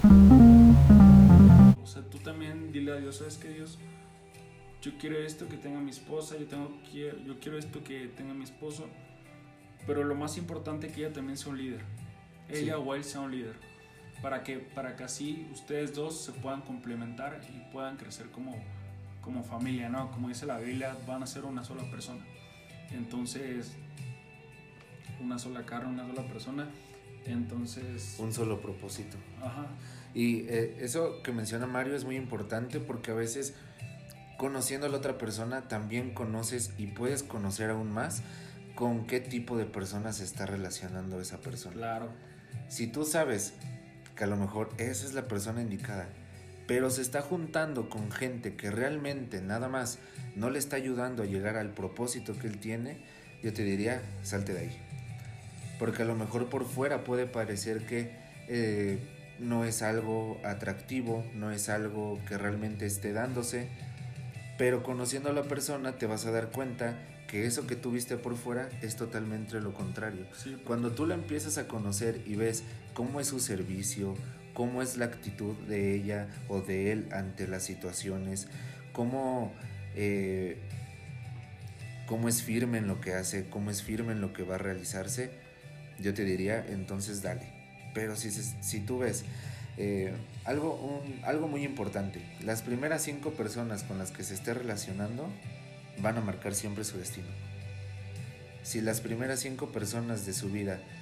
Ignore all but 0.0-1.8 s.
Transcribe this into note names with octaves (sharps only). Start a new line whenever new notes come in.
G#3
D#2 G3
C#3 C4
A#3
D#2
C#3
D#2 G#3
G3
C#3
F2 F3
G3
C3 F3
G3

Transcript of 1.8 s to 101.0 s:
O sea, tú también dile a Dios, ¿sabes qué Dios? Yo quiero esto que tenga mi esposa, yo, tengo, yo quiero esto que tenga mi esposo. Pero lo más importante es que ella también sea un líder. Ella Sí. o él sea un líder para que, para que así ustedes dos se puedan complementar y puedan crecer como, como familia, ¿no? Como dice la Biblia, van a ser una sola persona. Entonces, una sola carne, una sola persona. Entonces, Un solo propósito. ajá, Y eh, eso que menciona Mario es muy importante porque a veces conociendo a la otra persona también conoces y puedes conocer aún más con qué tipo de persona se está relacionando esa persona. claro, Si tú sabes que a lo mejor esa es la persona indicada, pero se está juntando con gente que realmente nada más no le está ayudando a llegar al propósito que él tiene, yo te diría, salte de ahí. Porque a lo mejor por fuera puede parecer que eh, no es algo atractivo, no es algo que realmente esté dándose, pero conociendo a la persona te vas a dar cuenta que eso que tuviste por fuera es totalmente lo contrario. sí, Cuando tú la empiezas a conocer y ves cómo es su servicio, cómo es la actitud de ella o de él ante las situaciones, cómo, eh, cómo es firme en lo que hace, cómo es firme en lo que va a realizarse, yo te diría, entonces dale. Pero si, si tú ves eh, algo, un- algo muy importante, las primeras cinco personas con las que se esté relacionando van a marcar siempre su destino. Si las primeras cinco personas de su vida